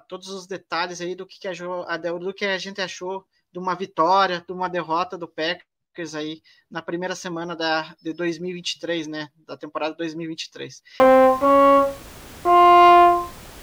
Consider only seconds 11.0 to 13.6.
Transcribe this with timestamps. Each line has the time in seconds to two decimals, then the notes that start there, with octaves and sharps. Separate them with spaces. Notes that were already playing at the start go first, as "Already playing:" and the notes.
Already playing: C4
11.42 C#4
12.46 F4